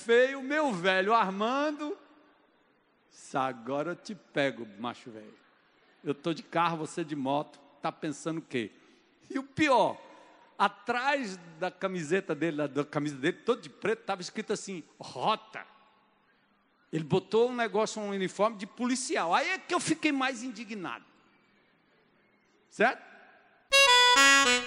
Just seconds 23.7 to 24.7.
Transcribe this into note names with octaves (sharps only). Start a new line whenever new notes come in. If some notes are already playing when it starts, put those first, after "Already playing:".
C#5
B4
C#4
B3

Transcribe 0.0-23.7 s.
feio, meu velho Armando, agora eu te pego, macho velho. Eu estou de carro, você de moto. tá pensando o quê? E o pior, atrás da camiseta dele, da camisa dele, todo de preto, estava escrito assim, rota. Ele botou um negócio, um uniforme de policial. Aí é que eu fiquei mais indignado. Certo?